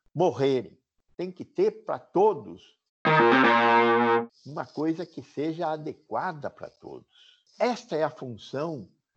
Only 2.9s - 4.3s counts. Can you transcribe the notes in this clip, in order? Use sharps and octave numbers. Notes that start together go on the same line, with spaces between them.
D#3
A#2
C3
A#2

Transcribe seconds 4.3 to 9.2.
uma coisa que seja adequada para todos. Esta é a função